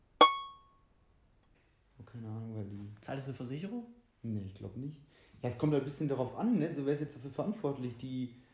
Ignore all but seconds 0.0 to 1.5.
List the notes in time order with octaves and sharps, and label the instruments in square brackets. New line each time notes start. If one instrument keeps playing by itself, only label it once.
[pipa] C#6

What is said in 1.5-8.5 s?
Oh, keine Ahnung, weil die. Zahlt es eine Versicherung? Nee, ich glaube nicht. Ja, es kommt halt ein bisschen darauf an, ne? So wer ist jetzt dafür verantwortlich? Die,